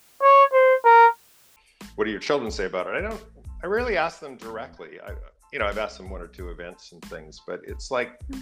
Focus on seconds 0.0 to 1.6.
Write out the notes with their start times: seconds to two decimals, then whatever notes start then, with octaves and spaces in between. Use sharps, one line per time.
0.22 C#5
0.53 C5
0.84 A#4